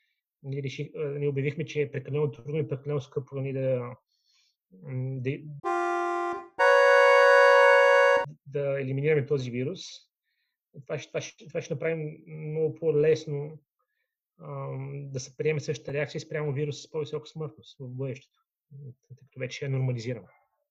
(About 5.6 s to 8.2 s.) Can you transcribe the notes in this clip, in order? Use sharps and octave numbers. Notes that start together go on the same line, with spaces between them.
F4 G4
B4 C#5 F#5 A#5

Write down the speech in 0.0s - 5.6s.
ние, реших, ние обявихме, че е прекалено трудно и прекалено скъпо ни да, да,